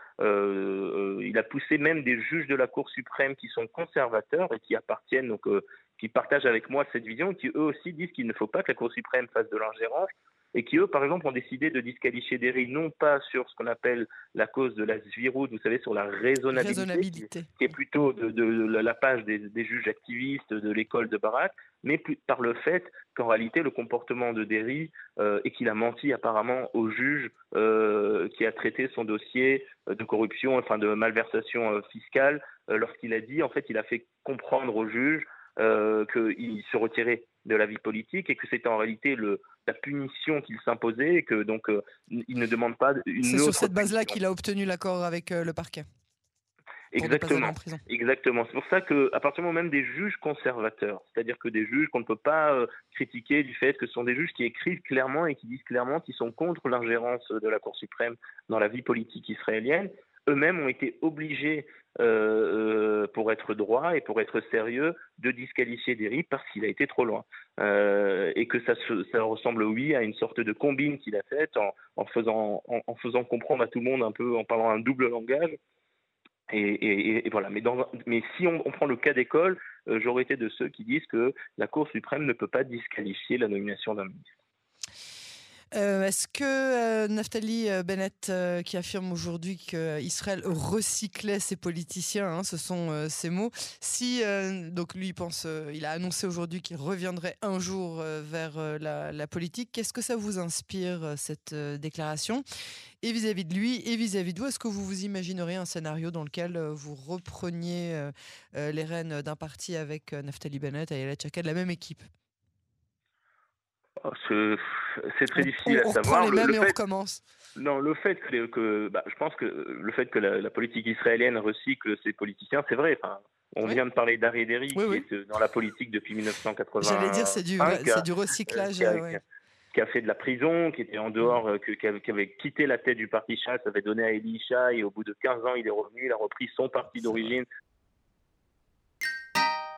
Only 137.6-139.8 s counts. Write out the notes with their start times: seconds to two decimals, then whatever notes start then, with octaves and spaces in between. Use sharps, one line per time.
139.01 G6 A#6 C7
139.35 D#5 G5 A#5 A#6 B6